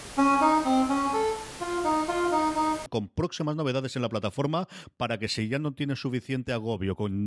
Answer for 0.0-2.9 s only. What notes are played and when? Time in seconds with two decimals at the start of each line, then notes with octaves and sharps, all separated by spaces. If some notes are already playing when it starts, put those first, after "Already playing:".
0.18 C#4
0.41 D#4
0.65 C4
0.89 C#4
1.13 A4
1.60 F4
1.84 D#4
2.08 F4
2.32 D#4
2.55 D#4